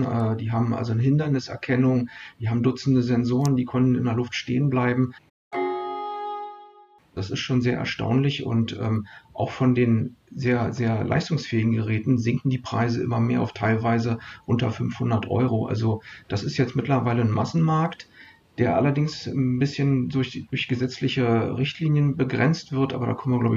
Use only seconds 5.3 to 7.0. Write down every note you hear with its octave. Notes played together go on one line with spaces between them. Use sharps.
C#4 F#4 G#4 F5